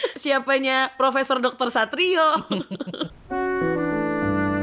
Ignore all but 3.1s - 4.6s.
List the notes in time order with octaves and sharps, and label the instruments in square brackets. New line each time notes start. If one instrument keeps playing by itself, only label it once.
[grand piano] C#4 [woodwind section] F#4
[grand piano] E3
[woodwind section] D4
[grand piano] A3
G2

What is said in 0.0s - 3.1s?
Siapanya Profesor Dr. Satrio?